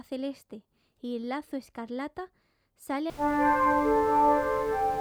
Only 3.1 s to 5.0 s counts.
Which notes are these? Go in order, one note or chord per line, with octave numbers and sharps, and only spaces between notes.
D4
C5
D4
A4
D4
C5
A4
G5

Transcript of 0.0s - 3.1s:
celeste y el lazo escarlata sale